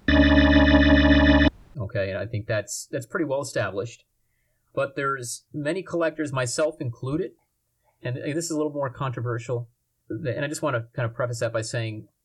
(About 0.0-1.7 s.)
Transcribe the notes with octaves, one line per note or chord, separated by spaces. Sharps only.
D2 C#4 D4 D#5 B5 A6